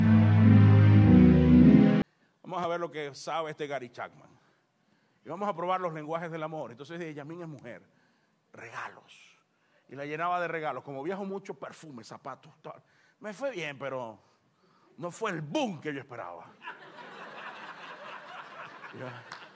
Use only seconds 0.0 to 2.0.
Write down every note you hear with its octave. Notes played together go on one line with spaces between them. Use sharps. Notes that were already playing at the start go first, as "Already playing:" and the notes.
Already playing: G#2 E3 A3
G#2 D#3 G3 C4
D#2 D#3 F#3 B3
C#3 E3 G#3 C4